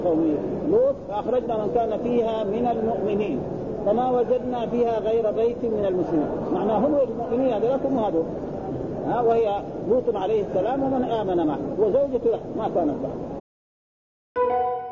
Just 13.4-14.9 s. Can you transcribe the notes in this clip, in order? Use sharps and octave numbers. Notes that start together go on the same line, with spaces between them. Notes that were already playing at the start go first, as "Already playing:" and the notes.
B4
A#4
F#5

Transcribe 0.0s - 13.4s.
قوم لوط فأخرجنا من كان فيها من المؤمنين فما وجدنا فيها غير بيت من المسلمين. معناه هم المؤمنين هذول هم هذول ها وهي لوط عليه السلام ومن آمن معه وزوجته ما كانت بعد